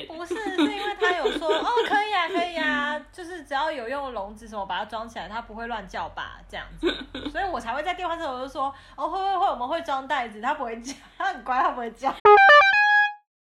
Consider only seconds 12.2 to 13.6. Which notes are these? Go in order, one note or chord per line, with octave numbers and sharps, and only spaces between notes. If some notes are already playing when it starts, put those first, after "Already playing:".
G#4
G5
D5
G5
G#5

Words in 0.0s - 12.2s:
不是，是因为他有说哦，可以啊，可以啊，就是只要有用笼子什么把它装起来，它不会乱叫吧？这样子，所以我才会在电话上我就说哦，会会会，我们会装袋子，它不会叫，它很乖，它不会叫。